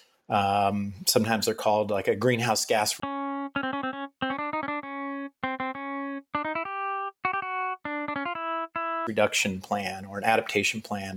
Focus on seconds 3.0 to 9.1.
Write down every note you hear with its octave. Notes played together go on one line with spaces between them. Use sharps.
C#4
C#4
C4
C#4
C4
C#4
C4
C#4
D4
D#4
C#4
D4
C#4
C4
C4
C#4
D4
D#4
E4
G4
F#4
G4
F#4
D4
D4
C#4
F4
E4
E4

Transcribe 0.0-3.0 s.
um, sometimes they're called like a greenhouse gas